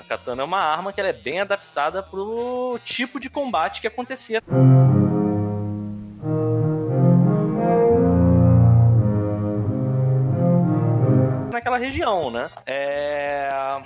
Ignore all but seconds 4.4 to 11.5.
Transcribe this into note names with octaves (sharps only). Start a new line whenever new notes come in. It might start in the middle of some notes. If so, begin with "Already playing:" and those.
C3 F3
G#2
A#2 D#3
A#2 D#3
C3 F3
D#3 G#3
F3 A#3
F2 A#2
G#2
G#2 C3
C3 F3
A#2 D#3
G#2 C3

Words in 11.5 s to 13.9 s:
naquela região, né? É.